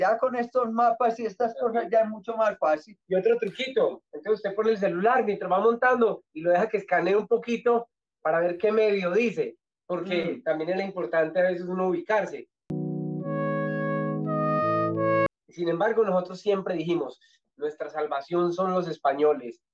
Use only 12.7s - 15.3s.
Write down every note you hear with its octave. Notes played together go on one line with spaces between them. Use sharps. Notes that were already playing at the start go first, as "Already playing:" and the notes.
Already playing: D#3 F#3 B3
D#3 G#3 B3 C#5
D#5
A2 E3 A3
C#5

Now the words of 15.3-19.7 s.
Sin embargo, nosotros siempre dijimos, nuestra salvación son los españoles.